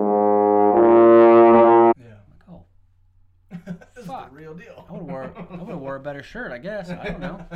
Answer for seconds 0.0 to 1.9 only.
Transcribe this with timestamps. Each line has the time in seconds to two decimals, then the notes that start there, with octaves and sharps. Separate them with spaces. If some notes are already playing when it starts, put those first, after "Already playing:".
Already playing: G#2
0.73 A#2
1.54 A#2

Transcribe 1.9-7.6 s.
yeah. I'm like, oh, this is the real deal. I would have wore, I would have wore a better shirt, I guess. I don't know.